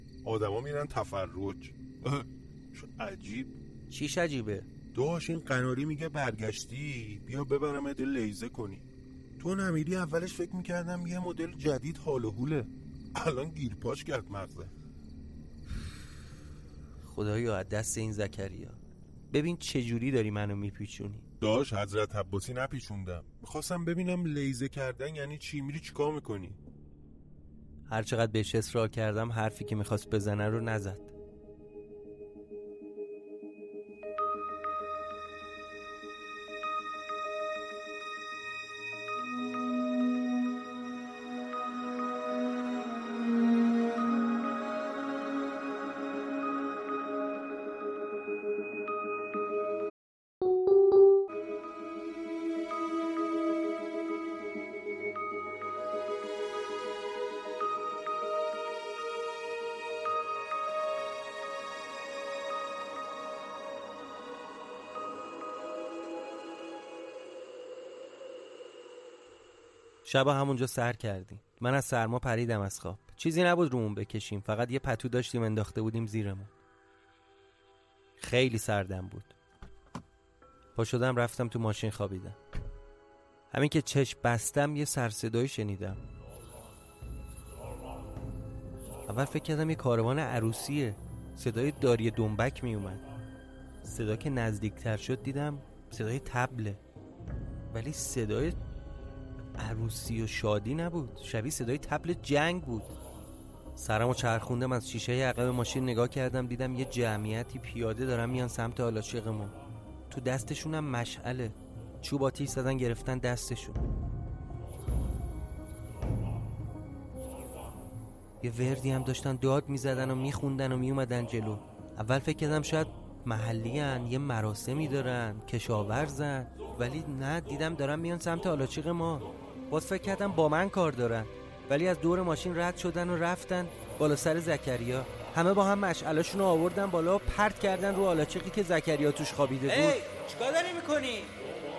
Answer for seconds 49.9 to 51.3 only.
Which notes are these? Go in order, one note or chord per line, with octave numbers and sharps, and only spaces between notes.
F#4
G4
G4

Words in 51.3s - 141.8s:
شب همونجا سر کردیم. من از سرما پریدم از خواب. چیزی نبود رومون بکشیم. فقط یه پتو داشتیم انداخته بودیم زیرمون. خیلی سردم بود. پا شدم رفتم تو ماشین خوابیدم. همین که چشم بستم یه سرصدایی شنیدم. اول فکر کردم یه کاروان عروسیه. صدای داری دنبک می اومد صدا که نزدیکتر شد دیدم صدای تبله. ولی صدای عروسی و شادی نبود. شبیه صدای تبل جنگ بود. سرم و چرخوندم از شیشه عقب ماشین نگاه کردم دیدم یه جمعیتی پیاده دارن میان سمت آلاچقمون تو دستشونم مشعله چوب آتیش زدن گرفتن دستشون. یه وردی هم داشتن داد می‌زدن و میخوندن و میومدن جلو. اول فکر کردم شاید محلی هن. یه مراسمی دارن کشاورزن. ولی نه دیدم دارن میان سمت آلاچیق ما. باز فکر کردم با من کار دارن. ولی از دور ماشین رد شدن و رفتن بالا سر زکریا. همه با هم مشعلاشون رو آوردن بالا و پرت کردن رو آلاچیقی که زکریا توش خوابیده بود. ای چیکار داری می‌کنی؟